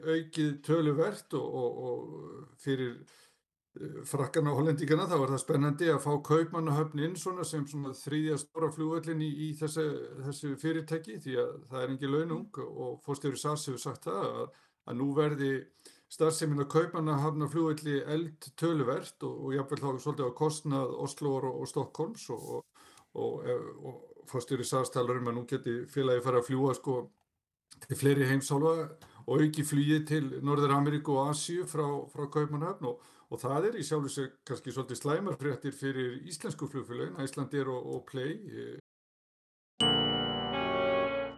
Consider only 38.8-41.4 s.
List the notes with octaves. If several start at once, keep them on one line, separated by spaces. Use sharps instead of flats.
A#1 D3 G3 A#3 B3 F#7
F#2 C#4 G4 C#5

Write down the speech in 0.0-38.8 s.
aukið töluvert og, og, og fyrir frakkana og hollendíkana þá er það spennandi að fá kaupmannahöfn inn svona sem svona þrýðja stóra flugöllin í, í þessu, þessu fyrirtæki því að það er engi launung og fórstjóri SAS hefur sagt það að, að nú verði starfseminn að kaupmannahöfna flugölli eld töluvert og, og jáfnveil þá svolítið á kostnað Oslo og, og Stokkólms og, og fórstjóri SAS talar um að nú geti félagi fara að fljúa sko til fleiri heimsálfa og auki flýið til Norður Ameríku og Asíu frá, frá Kaupmannhafn og, og það er í sjálf þessu kannski svolítið slæmarfréttir fyrir íslensku flugfélagin, Æslandir og, og Play